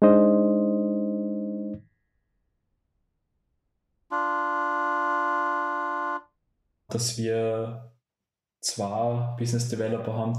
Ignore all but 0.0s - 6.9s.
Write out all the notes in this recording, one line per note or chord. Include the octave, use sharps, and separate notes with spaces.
G#3 D4 D#4 C5 D#5
D4 F4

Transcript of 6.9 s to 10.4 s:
dass wir zwei Business Developer haben,